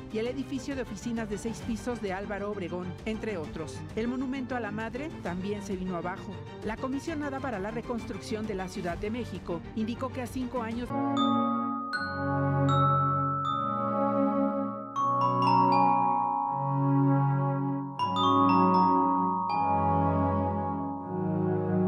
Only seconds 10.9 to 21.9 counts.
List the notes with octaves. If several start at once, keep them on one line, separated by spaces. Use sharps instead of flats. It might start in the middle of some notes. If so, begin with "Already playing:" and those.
Already playing: A#2 A#3 C#4
D#6
F#2 C#3 G#3 C#4 F#6
E6
A#2 G#3 C#4 D#6
B2 F#3 C#4 C#6
B5
B5
A#5
G#5
C#3 F#3 C#4
G#2 F#3 C#4 B5
D#6
C#6
A#5
A#5
F#2 E3 G#3 C#4 G#5
G#2 D#3 F#3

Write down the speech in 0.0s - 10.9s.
y el edificio de oficinas de seis pisos de Álvaro Obregón, entre otros. El monumento a la madre también se vino abajo. La comisionada para la reconstrucción de la Ciudad de México indicó que a cinco años